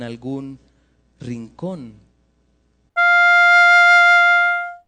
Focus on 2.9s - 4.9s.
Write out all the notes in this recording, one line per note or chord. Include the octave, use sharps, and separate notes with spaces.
F5